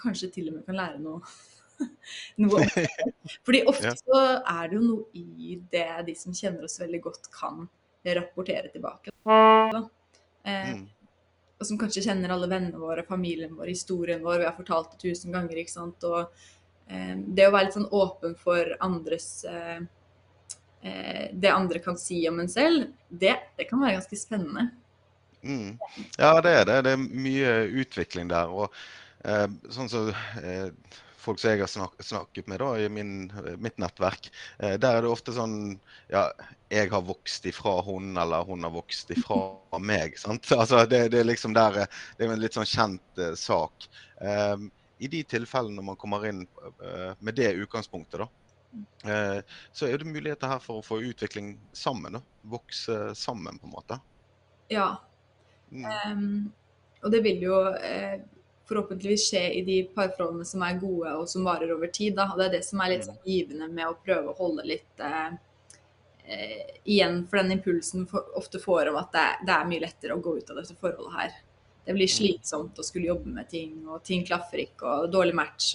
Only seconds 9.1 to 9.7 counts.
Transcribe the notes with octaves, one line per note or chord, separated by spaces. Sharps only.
A3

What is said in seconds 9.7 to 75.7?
da. Eh, mm. Og som kanskje kjenner alle vennene våre, familien vår, historien vår. Vi har fortalt det tusen ganger. ikke sant? Og eh, det å være litt sånn åpen for andres eh, eh, Det andre kan si om en selv, det, det kan være ganske spennende. Mm. Ja, det er det. Det er mye utvikling der. og eh, sånn så eh, folk som jeg har snak snakket med da, i min, mitt nettverk, eh, der er det ofte sånn Ja, jeg har vokst ifra hun, eller hun har vokst ifra meg. sant? Altså, det, det er liksom der, det er en litt sånn kjent uh, sak. Um, I de tilfellene man kommer inn med det utgangspunktet, da, så er det muligheter her for å få utvikling sammen. da, Vokse sammen, på en måte. Ja. Mm. Um, og det vil jo forhåpentligvis skje i de parforholdene som er gode og som varer over tid. Da. Og det er det som er litt sånn givende med å prøve å holde litt eh, eh, igjen for den impulsen for, ofte får om at det, det, er mye lettere å gå ut av dette forholdet her. Det blir slitsomt å skulle jobbe med ting, og ting klaffer ikke, og dårlig match.